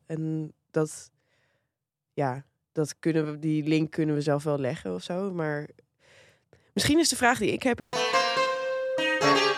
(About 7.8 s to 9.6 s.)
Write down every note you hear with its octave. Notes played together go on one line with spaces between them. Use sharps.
A3 B3
A#3 C5
C5
D#4
C#3 A3 G#4
G4 G#4